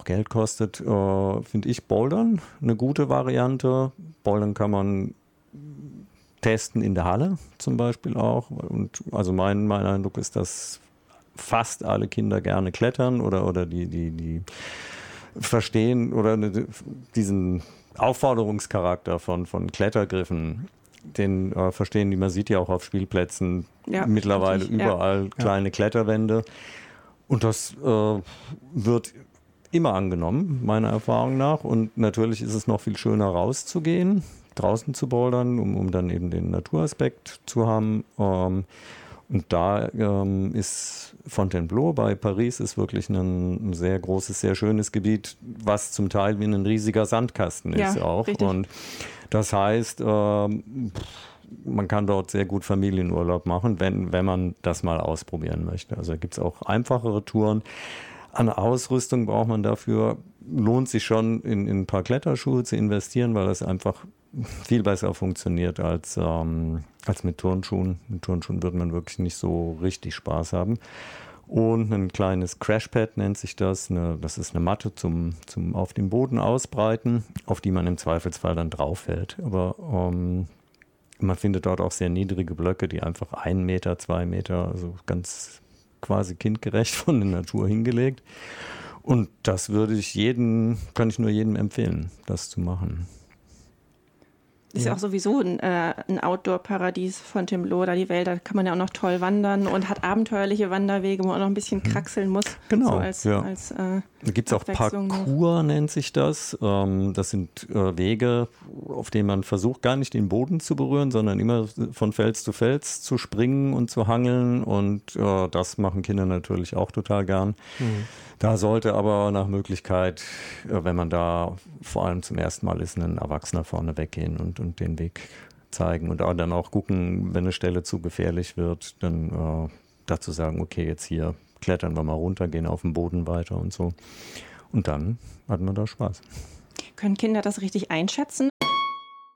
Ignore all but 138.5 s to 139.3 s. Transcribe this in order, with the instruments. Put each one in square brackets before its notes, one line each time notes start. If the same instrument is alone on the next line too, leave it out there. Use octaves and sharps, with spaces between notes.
[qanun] C#6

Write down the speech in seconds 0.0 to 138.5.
Geld kostet, äh, finde ich Bouldern eine gute Variante. Bouldern kann man testen in der Halle zum Beispiel auch. Und also mein, mein Eindruck ist, dass fast alle Kinder gerne klettern oder, oder die, die, die verstehen oder diesen Aufforderungscharakter von, von Klettergriffen, den äh, verstehen die, man sieht ja auch auf Spielplätzen ja, mittlerweile überall ja. kleine Kletterwände. Und das äh, wird immer angenommen, meiner Erfahrung nach. Und natürlich ist es noch viel schöner rauszugehen, draußen zu bouldern, um, um dann eben den Naturaspekt zu haben. Ähm, und da ähm, ist Fontainebleau bei Paris ist wirklich ein, ein, sehr großes, sehr schönes Gebiet, was zum Teil wie ein riesiger Sandkasten ist ja, auch. Richtig. Und das heißt, ähm, man kann dort sehr gut Familienurlaub machen, wenn, wenn man das mal ausprobieren möchte. Also gibt es auch einfachere Touren. An Ausrüstung braucht man dafür, lohnt sich schon in, in ein paar Kletterschuhe zu investieren, weil das einfach viel besser funktioniert als, ähm, als mit Turnschuhen. Mit Turnschuhen wird man wirklich nicht so richtig Spaß haben. und ein kleines Crashpad nennt sich das. Eine, das ist eine Matte zum, zum auf dem Boden ausbreiten, auf die man im Zweifelsfall dann drauf fällt. Aber ähm, man findet dort auch sehr niedrige Blöcke, die einfach ein Meter, zwei Meter, also ganz quasi kindgerecht von der Natur hingelegt. Und das würde ich jeden, kann ich nur jedem empfehlen, das zu machen. Ist ja, ja auch sowieso ein, äh, ein Outdoor-Paradies von Tim Loder, die Wälder. Da kann man ja auch noch toll wandern und hat abenteuerliche Wanderwege, wo man auch noch ein bisschen mhm. kraxeln muss. Genau. So als, ja. als, äh, da gibt es auch Parcours, nennt sich das. Ähm, das sind äh, Wege, auf denen man versucht, gar nicht den Boden zu berühren, sondern immer von Fels zu Fels zu springen und zu hangeln. Und äh, das machen Kinder natürlich auch total gern. Mhm. Da sollte aber nach Möglichkeit, äh, wenn man da vor allem zum ersten Mal ist, ein Erwachsener vorne weggehen und, und den Weg zeigen und dann auch gucken, wenn eine Stelle zu gefährlich wird, dann äh, dazu sagen, okay, jetzt hier klettern wir mal runter, gehen auf den Boden weiter und so. Und dann hat man da Spaß. Können Kinder das richtig einschätzen,